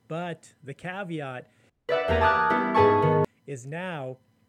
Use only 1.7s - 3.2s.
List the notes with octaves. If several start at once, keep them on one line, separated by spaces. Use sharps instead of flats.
B4 D5 E5 F#5
E2 A#3 G4 A#5 G#6 D#7
A5 D6 D#6 F6 F#6 G#6
G3 B3 E4 G4
G#2 G#4 B4 G#5 A5 C#6
D#3 B3